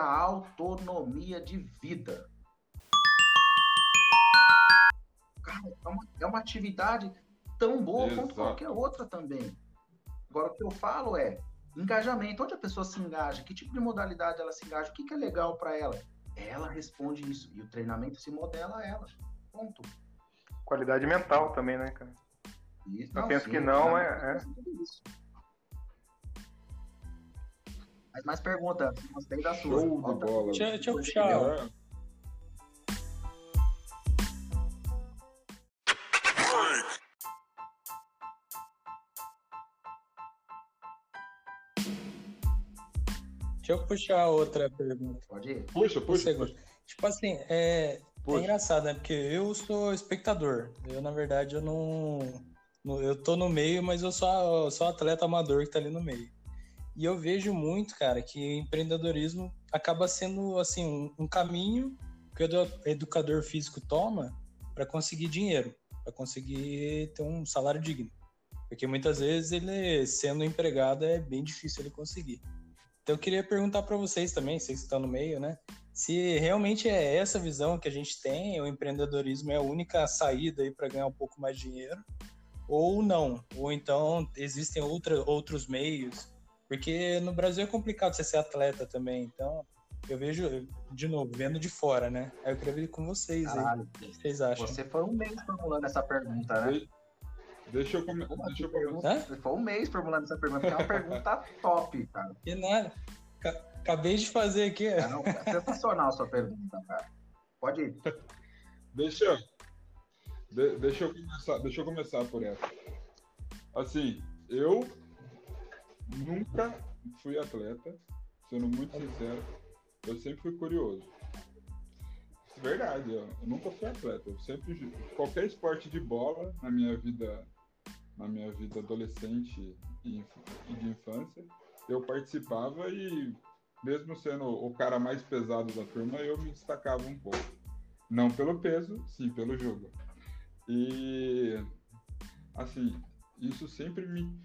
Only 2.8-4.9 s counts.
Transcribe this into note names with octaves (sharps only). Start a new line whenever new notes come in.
D6
A6
F7
C#6
G7
G7
D#7
A#5
F#6
F6
G#6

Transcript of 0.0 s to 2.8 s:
autonomia de vida.